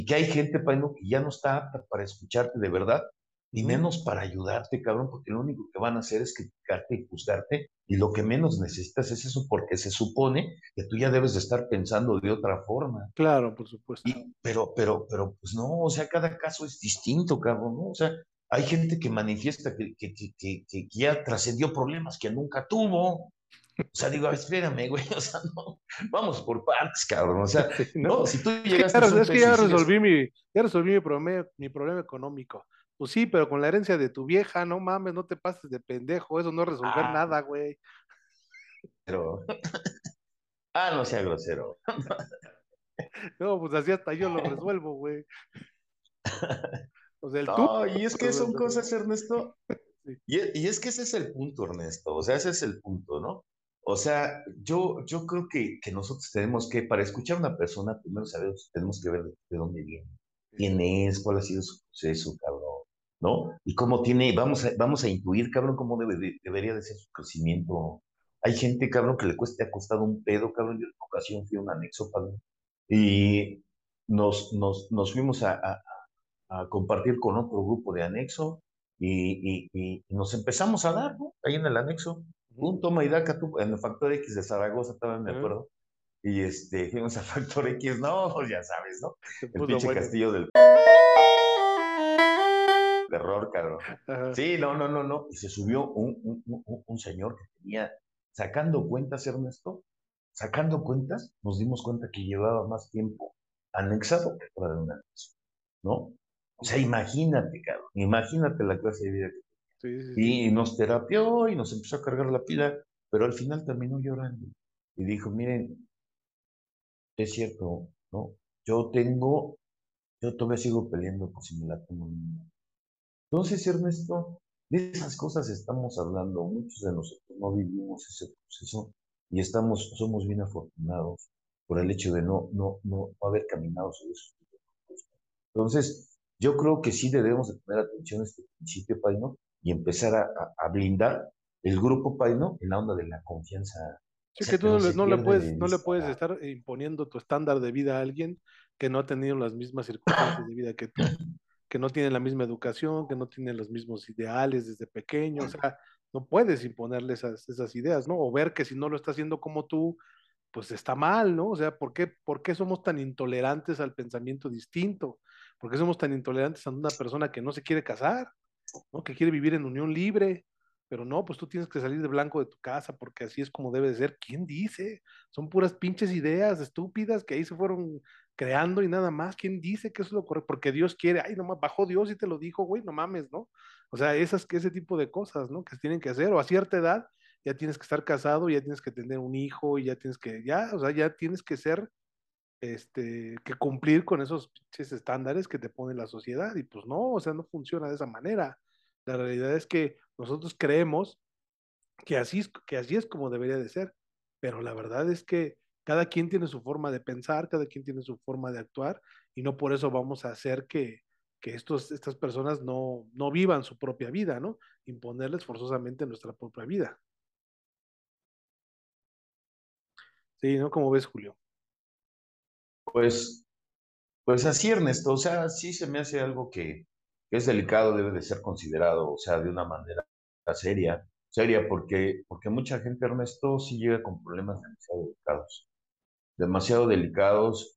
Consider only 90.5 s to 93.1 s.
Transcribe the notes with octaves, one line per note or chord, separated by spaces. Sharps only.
B3 D#5
A#4
E5
B4
A#4 G5
A#4
G4
E4
D#4
E4
G4
G4